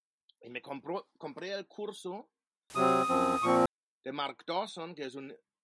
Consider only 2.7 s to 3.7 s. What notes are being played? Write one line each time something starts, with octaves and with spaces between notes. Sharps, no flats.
C3 F#3 C4 D#6
F#2 F3 C4
A#2 F3 C4 C#6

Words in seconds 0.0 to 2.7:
Y me compré el curso